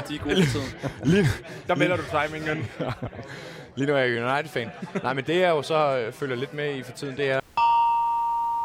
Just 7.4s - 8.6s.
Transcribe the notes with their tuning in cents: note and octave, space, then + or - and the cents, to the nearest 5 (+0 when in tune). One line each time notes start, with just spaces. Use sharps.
A#5 +0 D6 +0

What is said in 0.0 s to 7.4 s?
De er gode. Lige, Der melder du timingen. lige nu er jeg United-fan. Nej, men det jeg jo så øh, følger lidt med i for tiden, det er,